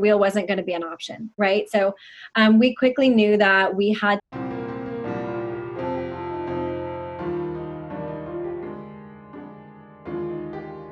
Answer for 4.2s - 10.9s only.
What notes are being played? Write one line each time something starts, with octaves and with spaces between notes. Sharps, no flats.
C2 A#2 G3 C4
A#3
C4
A#3
C2 A#2 G3 D4
F4
G4
F2 C3 F3 G#4
G4
F4
D#4
F2 C3 F3 D#4
D#2 D#3 G3 F4
D#4
D#2 D#3 G3 D4
D#4
F4
G4
D3 G#3 D4
D3 G#3 D4
D#2 D3 G#3 D4 F4
D#4
G4